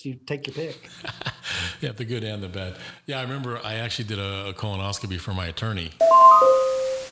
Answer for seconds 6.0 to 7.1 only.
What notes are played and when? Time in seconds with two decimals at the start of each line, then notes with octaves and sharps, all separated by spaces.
6.01 E5
6.11 C6
6.21 C6
6.31 D#6
6.42 C5